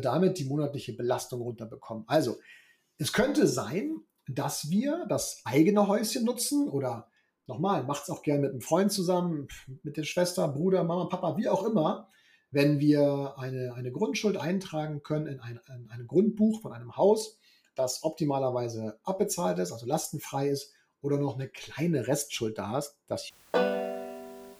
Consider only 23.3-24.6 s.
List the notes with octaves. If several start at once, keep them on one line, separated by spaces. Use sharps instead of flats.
G3 B3 B4 E5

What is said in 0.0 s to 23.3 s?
damit die monatliche Belastung runterbekommen. Also, es könnte sein, dass wir das eigene Häuschen nutzen oder nochmal, macht's auch gern mit einem Freund zusammen, mit der Schwester, Bruder, Mama, Papa, wie auch immer, wenn wir eine, eine Grundschuld eintragen können in ein, in ein Grundbuch von einem Haus, das optimalerweise abbezahlt ist, also lastenfrei ist oder noch eine kleine Restschuld da ist, das